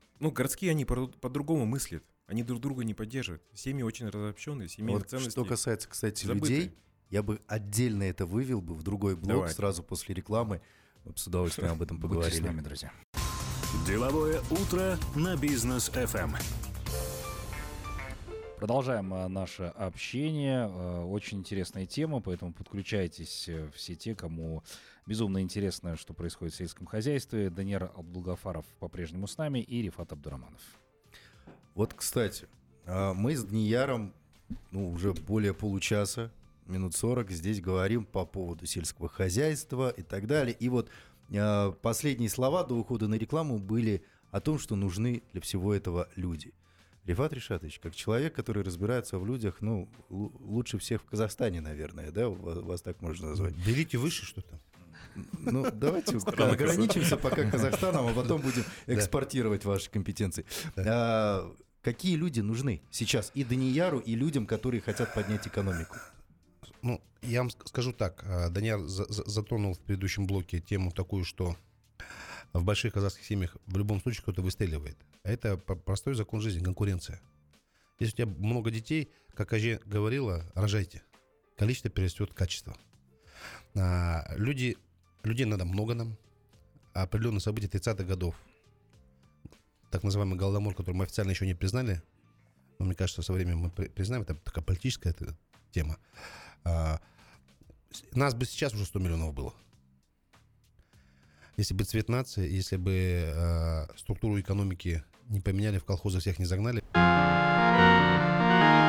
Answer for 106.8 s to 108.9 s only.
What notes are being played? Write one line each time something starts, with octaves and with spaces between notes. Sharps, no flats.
F2 F4 G#4
D3
F3
A#3
B4
F2 F#4 A#4
D3
F3
A#3
F#4
D#3 F4 G#4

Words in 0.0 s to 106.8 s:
ну, городские, они по- по-другому мыслят. Они друг друга не поддерживают. Семьи очень разобщенные, семейные Вот ценности. что касается, кстати, забыты. людей, я бы отдельно это вывел бы в другой блок Давай. сразу после рекламы. Мы бы с удовольствием об этом будьте с поговорили. нами, друзья. Деловое утро на бизнес FM. Продолжаем а, наше общение. А, Очень интересная тема, поэтому подключайтесь э, все те, кому безумно интересно, что происходит в сельском хозяйстве. Даниэр Абдулгафаров по-прежнему с нами и Рифат Абдураманов. Вот, кстати, а, мы с Днияром ну, уже более получаса, минут 40, здесь говорим по поводу сельского хозяйства и так далее. И вот а, последние слова до ухода на рекламу были о том, что нужны для всего этого люди. Рифат Ришатович, как человек, который разбирается в людях, ну, лучше всех в Казахстане, наверное, да, вас, вас так можно назвать. Берите выше что-то. Ну, давайте ограничимся пока Казахстаном, а потом будем экспортировать ваши компетенции. А, Какие люди нужны сейчас и Данияру, и людям, которые хотят поднять экономику? Ну, я вам ск- скажу так. а, за- затронул в предыдущем блоке тему такую, что в больших казахских семьях в любом случае кто-то выстреливает. А это простой закон жизни, конкуренция. Если у тебя много детей, как Аже говорила, рожайте. Количество перерастет качество. А, люди, людей надо много нам. А определенные события 30-х годов, так называемый Голодомор, который мы официально еще не признали, но мне кажется, со временем мы при- признаем, это такая политическая тема. А, нас бы сейчас уже 100 миллионов было. Если бы цвет нации, если бы э, структуру экономики не поменяли, в колхозы всех не загнали